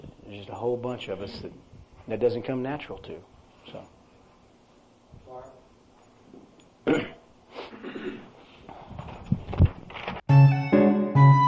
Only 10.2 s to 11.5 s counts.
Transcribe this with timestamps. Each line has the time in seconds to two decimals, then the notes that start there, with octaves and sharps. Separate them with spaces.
10.29 C#3 A5
10.51 F#5
10.72 G#3 D4 F#4 C#5
11.15 C#3 B5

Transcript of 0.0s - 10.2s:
there's just a whole bunch of us that that doesn't come natural to. So. That